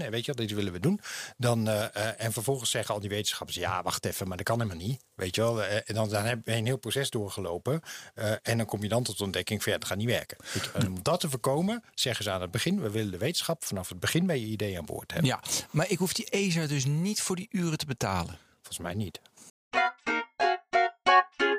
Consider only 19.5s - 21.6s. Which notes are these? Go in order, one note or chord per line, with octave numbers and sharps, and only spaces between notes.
B3 F#4 B4 F5
A#3 D#4 A#4
F#4 B4 F5 G#5
F#4 A#4 F5
F#4 C#5 G#5
C#4 F4 G#4